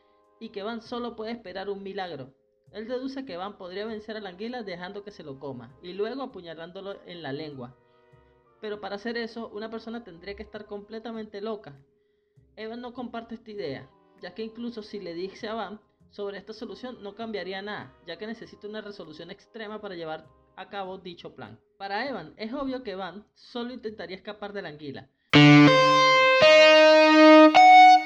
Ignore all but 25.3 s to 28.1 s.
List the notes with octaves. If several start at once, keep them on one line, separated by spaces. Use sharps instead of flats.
D3
C5
D#4
F#5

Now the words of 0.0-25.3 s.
y que Van solo puede esperar un milagro. Él deduce que Van podría vencer a la anguila dejando que se lo coma, y luego apuñalándolo en la lengua. Pero para hacer eso, una persona tendría que estar completamente loca. Evan no comparte esta idea, ya que incluso si le dice a Van sobre esta solución no cambiaría nada, ya que necesita una resolución extrema para llevar a cabo dicho plan. Para Evan es obvio que Van solo intentaría escapar de la anguila,